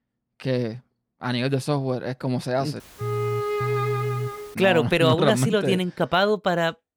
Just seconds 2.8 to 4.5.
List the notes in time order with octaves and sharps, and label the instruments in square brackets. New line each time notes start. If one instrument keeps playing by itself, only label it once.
[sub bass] A#2 [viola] G#4
[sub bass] B2